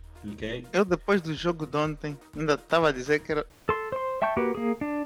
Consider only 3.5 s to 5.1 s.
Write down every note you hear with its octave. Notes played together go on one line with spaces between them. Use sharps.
A4 C6
C5 C6
E5 G5 A5 C#6 G6
A#3 F#4 G4 B4
A#3 G#4
D4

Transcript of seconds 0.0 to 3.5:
Ok? eu depois do jogo de ontem ainda estava a dizer que era.